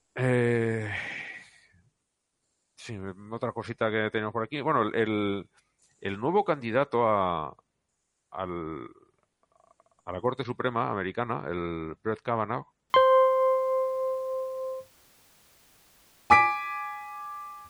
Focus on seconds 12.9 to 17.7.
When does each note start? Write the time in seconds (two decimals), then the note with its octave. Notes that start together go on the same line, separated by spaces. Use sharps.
12.94 C5 C6
16.30 G#5 D6 B6 D7